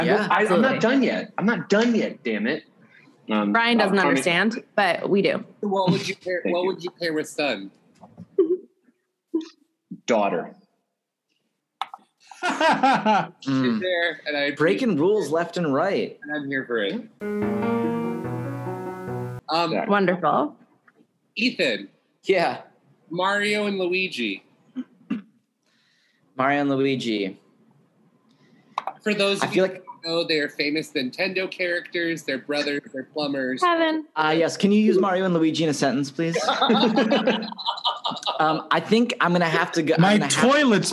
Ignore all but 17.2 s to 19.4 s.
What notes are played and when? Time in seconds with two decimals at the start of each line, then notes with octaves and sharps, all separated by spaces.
17.21 G#3
17.42 A#2
17.62 A#3
17.83 E3
18.04 F#3
18.24 B2
18.45 C#4
18.66 F#3
18.86 F#3
19.07 B2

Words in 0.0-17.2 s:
I, Yeah, I, I'm not done yet. I'm not done yet. Damn it. Um, Brian doesn't I mean- understand, but we do. What would you pair? What you. would you pair with son? daughter. She's There, and I Breaking rules left and right. and I'm here for it.